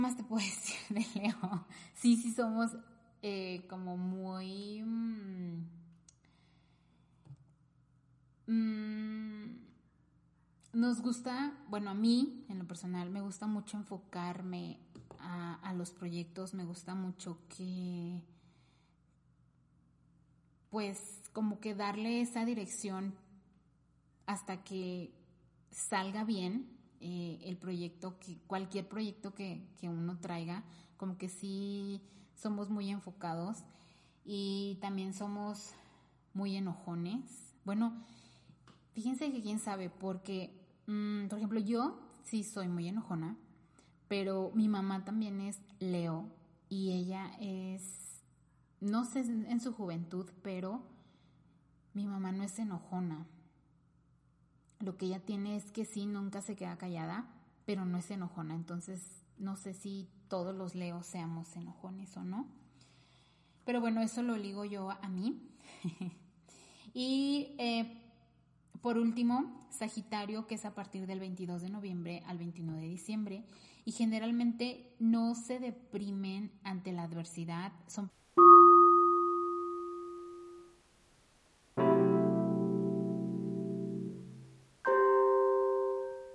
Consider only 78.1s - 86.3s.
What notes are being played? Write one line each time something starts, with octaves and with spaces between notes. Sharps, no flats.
F4 C#6 D#6
C3 F#3 A3 E4 G4
G4 C5 A#5 C6 G6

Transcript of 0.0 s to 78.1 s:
más te puedo decir de Leo? Sí, sí somos eh, como muy... Mm, mm, nos gusta, bueno, a mí en lo personal me gusta mucho enfocarme a, los proyectos, me gusta mucho que, pues, como que darle esa dirección hasta que salga bien eh, el proyecto, que cualquier proyecto que, que uno traiga, como que sí somos muy enfocados y también somos muy enojones. Bueno, fíjense que quién sabe, porque Mm, por ejemplo, yo sí soy muy enojona, pero mi mamá también es Leo y ella es, no sé en su juventud, pero mi mamá no es enojona. Lo que ella tiene es que sí, nunca se queda callada, pero no es enojona. Entonces, no sé si todos los Leos seamos enojones o no. Pero bueno, eso lo ligo yo a mí. y eh, por último, Sagitario, que es a partir del 22 de noviembre al 21 de diciembre, y generalmente no se deprimen ante la adversidad, son